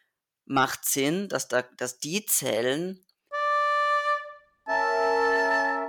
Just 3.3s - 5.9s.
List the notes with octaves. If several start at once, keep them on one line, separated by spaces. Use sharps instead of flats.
D5
C#4 A#4 E5 A5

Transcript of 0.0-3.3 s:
macht Sinn, dass, da, dass die Zellen